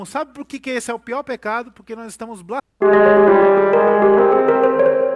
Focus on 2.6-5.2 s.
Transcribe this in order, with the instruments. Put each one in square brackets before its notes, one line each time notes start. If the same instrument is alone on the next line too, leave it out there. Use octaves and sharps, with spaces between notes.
[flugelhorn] G#3 [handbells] G4
[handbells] D#5
C#5
G4
[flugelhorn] G3 [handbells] F4
[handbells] G4
G#4
[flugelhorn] G#3 [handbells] A#4
[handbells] G#4
G4
[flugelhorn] C4 [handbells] A#4
[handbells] G#4
A#4
C5
C#5
C5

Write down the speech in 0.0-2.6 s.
Sabe por que, que esse é o pior pecado? Porque nós estamos